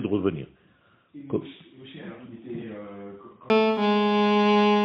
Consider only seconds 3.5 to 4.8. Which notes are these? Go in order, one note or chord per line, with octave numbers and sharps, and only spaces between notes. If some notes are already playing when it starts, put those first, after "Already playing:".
Already playing: A3
G#3